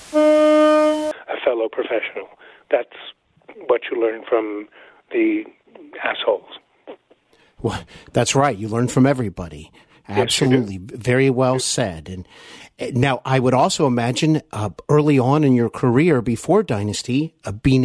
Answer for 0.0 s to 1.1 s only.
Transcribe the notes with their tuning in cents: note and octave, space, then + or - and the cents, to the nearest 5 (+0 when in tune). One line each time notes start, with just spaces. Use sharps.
D#4 -35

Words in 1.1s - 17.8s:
a fellow professional. That's what you learn from the assholes. Well, that's right. You learn from everybody. Absolutely. Yes, Very well said. And now, I would also imagine uh, early on in your career before Dynasty, uh, being